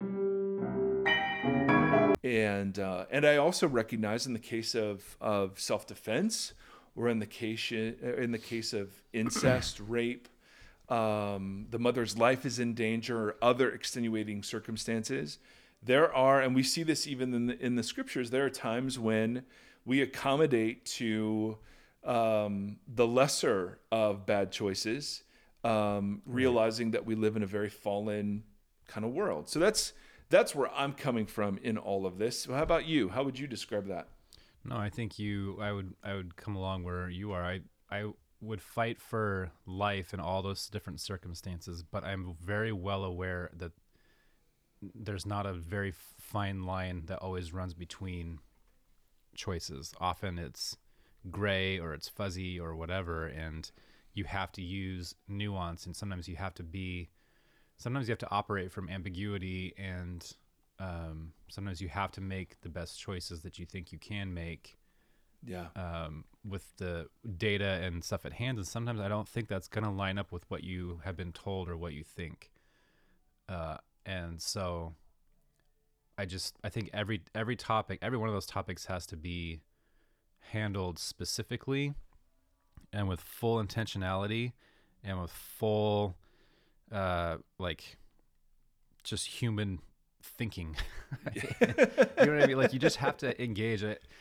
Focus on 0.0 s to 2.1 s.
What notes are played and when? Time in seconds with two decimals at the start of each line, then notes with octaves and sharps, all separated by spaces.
0.01 G3
0.58 C2 G3
1.05 G5 A#6 B6 D7 F#7
1.43 E2 C#3
1.68 C#2 D#3 B5 C#6 G#6 D7
1.90 G#3 D4 G4 E5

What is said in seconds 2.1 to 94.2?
And uh, and I also recognize in the case of of self defense or in the case in the case of incest, rape, um, the mother's life is in danger, or other extenuating circumstances. There are, and we see this even in the, in the scriptures. There are times when we accommodate to um, the lesser of bad choices, um, realizing that we live in a very fallen kind of world. So that's that's where I'm coming from in all of this. So how about you? How would you describe that? No, I think you. I would. I would come along where you are. I. I would fight for life in all those different circumstances, but I'm very well aware that there's not a very fine line that always runs between choices. Often it's gray or it's fuzzy or whatever, and you have to use nuance, and sometimes you have to be sometimes you have to operate from ambiguity and um, sometimes you have to make the best choices that you think you can make Yeah. um, with the data and stuff at hand and sometimes i don't think that's going to line up with what you have been told or what you think uh, and so i just i think every every topic every one of those topics has to be handled specifically and with full intentionality and with full uh like just human thinking you know what i mean like you just have to engage it